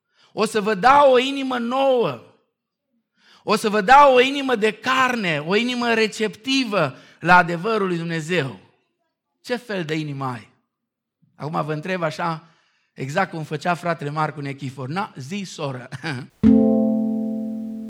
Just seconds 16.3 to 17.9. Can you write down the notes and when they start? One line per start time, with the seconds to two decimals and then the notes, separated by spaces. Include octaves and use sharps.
16.44 A3 C4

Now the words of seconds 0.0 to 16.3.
O să vă dau o inimă nouă. O să vă dau o inimă de carne, o inimă receptivă la adevărul lui Dumnezeu. Ce fel de inimă ai? Acum vă întreb așa, exact cum făcea fratele Marcu Nechifor. Na, zi, soră,